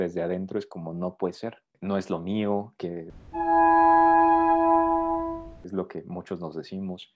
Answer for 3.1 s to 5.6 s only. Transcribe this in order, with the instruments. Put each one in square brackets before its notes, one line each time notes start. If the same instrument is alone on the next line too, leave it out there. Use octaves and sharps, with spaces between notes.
[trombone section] E4 [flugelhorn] G#5